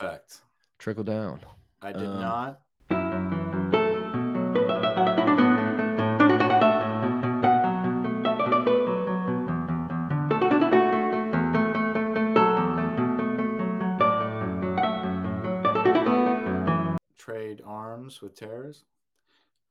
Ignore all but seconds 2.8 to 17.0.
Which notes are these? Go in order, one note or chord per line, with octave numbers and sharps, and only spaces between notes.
F#2 E4
F#2
E3
F#2
A3 A4
A3
B2
F#3
A2 B4
E5
A2
E5
F#3 F#5
E5
A2 E4
D4
A2 B3
A3
A3
A2
A2 D4
F#4
A2 F#4
F#5
A3 E5
A2
B2
B2
B2 F#5
F#3
B2
A3
A3 E5
D5
B2
D5
A3 B4
F#3
F#3
B2
E2
E2
E2
D3
A3 A4
F#4
B2 D4
E4
A3 F#4
A3
A3
E2
A3
A3
A3
A3
F#3 A4
E2
A3
B2
A3
A3
F#3
F#3
A2 D5
A3
F#2
F#3
F#5
A3 E5
F#2
A2
F#3
A2 D5
A4
A3 F#4
E4
A3 B3
A3
F#2
E3